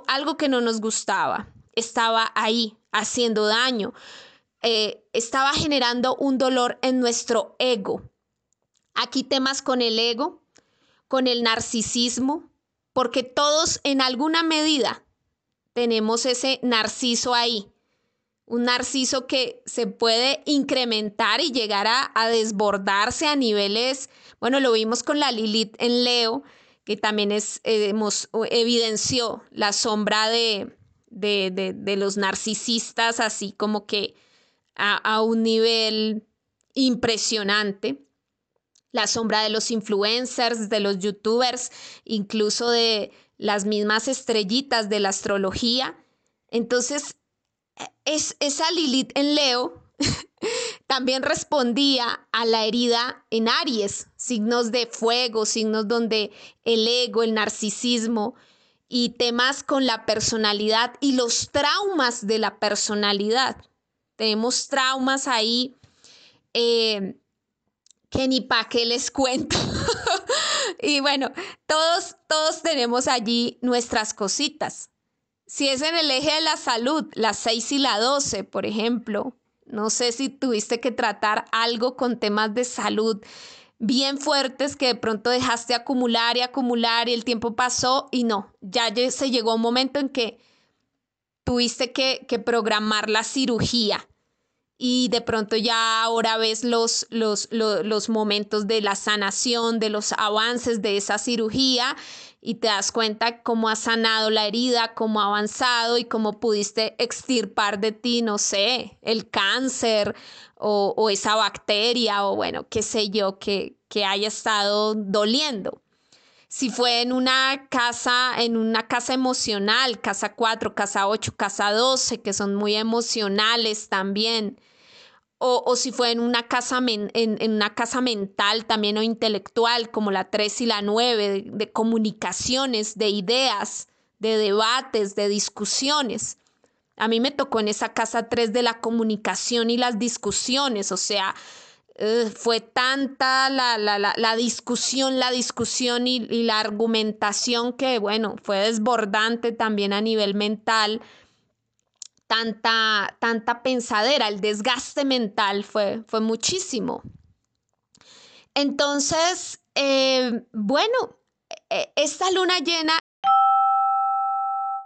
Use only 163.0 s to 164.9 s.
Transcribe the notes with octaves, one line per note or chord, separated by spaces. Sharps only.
G5 E6